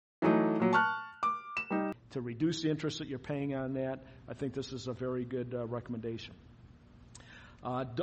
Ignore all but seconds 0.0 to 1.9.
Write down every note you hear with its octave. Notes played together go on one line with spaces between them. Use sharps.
E3 F#3 A3 D#4
A#2 F#3
A5 C#6 F6 F#6
D6
E7
G3 D#4